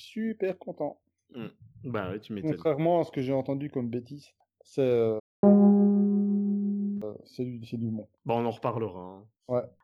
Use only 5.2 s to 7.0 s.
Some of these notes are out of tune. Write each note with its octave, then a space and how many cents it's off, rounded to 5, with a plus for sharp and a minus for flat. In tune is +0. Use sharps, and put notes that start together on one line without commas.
G#3 -45 F#4 +0